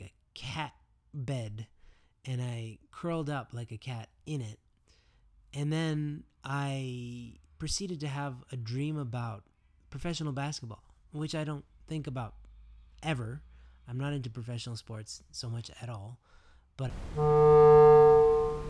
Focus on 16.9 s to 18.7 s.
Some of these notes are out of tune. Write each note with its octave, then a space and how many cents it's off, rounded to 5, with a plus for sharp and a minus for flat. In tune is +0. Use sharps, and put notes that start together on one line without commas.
D3 +40